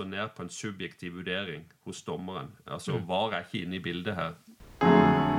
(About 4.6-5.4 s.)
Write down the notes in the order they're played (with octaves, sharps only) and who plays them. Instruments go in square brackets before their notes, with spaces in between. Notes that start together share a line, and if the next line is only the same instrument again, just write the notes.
[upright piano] F2 D3 F#3 A3 G#4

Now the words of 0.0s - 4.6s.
ned på en subjektiv vurdering hos dommeren. Altså Mm. VAR er ikke inne i bildet her.